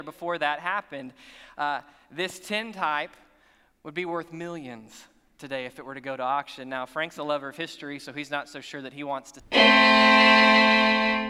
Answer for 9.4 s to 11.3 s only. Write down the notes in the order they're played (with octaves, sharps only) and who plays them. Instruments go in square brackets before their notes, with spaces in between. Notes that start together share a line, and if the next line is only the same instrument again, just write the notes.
[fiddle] A3 C4